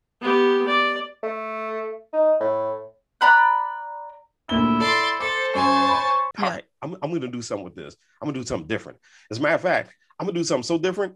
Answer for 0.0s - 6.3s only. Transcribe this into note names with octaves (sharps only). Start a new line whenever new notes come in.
B3 G4
D5
A3
D#4
A2
D5 A#5 B5 F#6
D2 A#2 E4 G7
A4 D5 C6
A4 C5 D6
F#2 C#5 G#5 A5
B5 C#6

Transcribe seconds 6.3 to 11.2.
All yeah. right, I'm, I'm going to do something with this. I'm going to do something different. As a matter of fact, I'm gonna do something so different.